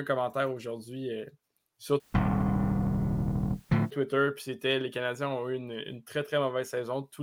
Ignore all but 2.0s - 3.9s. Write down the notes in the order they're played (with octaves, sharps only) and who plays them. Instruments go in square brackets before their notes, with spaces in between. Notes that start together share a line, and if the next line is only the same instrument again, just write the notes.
[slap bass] D#1 C2 G#2
A2 D3 F3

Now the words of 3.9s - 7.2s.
Twitter, puis c'était les Canadiens ont eu une, très très mauvaise saison. Tous